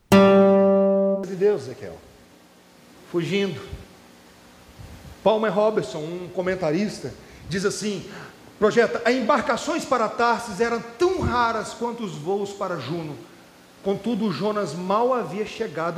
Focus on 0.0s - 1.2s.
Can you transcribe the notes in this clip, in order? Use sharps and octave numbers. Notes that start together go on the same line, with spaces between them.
G3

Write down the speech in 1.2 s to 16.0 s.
de Deus, Ezequiel. Fugindo, Palmer Robertson, um comentarista, diz assim: projeta, as embarcações para Tarsis eram tão raras quanto os voos para Juno. Contudo, Jonas mal havia chegado